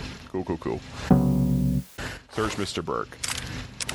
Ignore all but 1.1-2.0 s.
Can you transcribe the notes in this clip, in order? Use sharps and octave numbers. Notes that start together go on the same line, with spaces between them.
C2 C#3 F#3 B3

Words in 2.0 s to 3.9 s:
Search Mr. Burke.